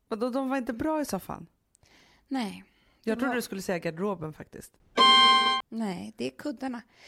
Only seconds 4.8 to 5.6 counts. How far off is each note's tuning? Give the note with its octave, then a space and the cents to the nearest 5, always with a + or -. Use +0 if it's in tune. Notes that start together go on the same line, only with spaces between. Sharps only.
G5 +0 C6 +10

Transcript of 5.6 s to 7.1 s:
Nej, det är kuddarna.